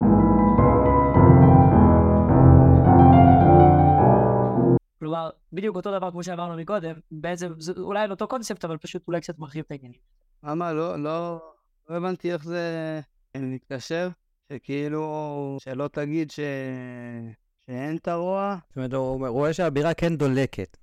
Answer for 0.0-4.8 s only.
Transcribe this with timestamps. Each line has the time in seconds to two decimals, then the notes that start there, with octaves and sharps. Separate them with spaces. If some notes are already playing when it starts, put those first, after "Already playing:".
0.01 A#1 G#2 E3
0.19 B5
0.39 B5
0.58 C#2 B2 G#3 B3 C6
0.86 B5
1.14 G1 F2 C3 D#3 B5
1.42 G5
1.71 E2 B2 G#3 B3
2.28 F1 E2 C3
2.84 G1 F2 C3 F#5
2.99 G5
3.13 F5
3.27 F#5
3.41 F2 D3 F3 G5
3.60 F#5
3.79 G5
3.98 B1 B2 G3 B3 G#5
4.55 C3 F3 A#3